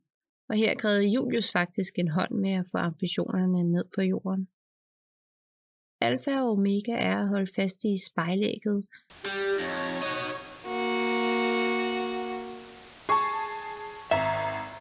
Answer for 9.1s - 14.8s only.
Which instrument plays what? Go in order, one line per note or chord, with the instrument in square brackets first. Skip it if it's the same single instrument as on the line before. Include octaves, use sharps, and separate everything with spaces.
[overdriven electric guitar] G3 [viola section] G4
[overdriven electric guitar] F2 [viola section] D#4 C#5
[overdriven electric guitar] F#4 D#5
[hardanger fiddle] A#3 F#4
[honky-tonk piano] G#4 A5 [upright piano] C#6
[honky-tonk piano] G#1 A#5 [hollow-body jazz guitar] E5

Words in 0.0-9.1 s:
Og her krævede Julius faktisk en hånd med at få ambitionerne ned på jorden. Alfa og omega er at holde fast i spejlægget,